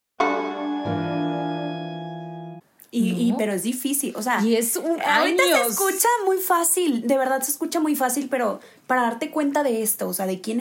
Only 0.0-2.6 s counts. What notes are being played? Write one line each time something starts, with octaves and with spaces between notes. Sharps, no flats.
G3 A3 D4 F#4 G#5
E3 F3 A#3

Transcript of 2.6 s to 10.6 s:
Y, No. y- pero es difícil, o sea, Y es un ahorita se escucha muy fácil, de verdad se escucha muy fácil, pero para darte cuenta de esto, o sea, de quién